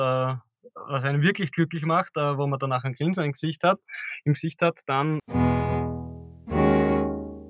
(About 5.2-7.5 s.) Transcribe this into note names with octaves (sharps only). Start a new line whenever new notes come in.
E2 B2 G#3 B3
D#2 D#3 G#3 C#4 F#4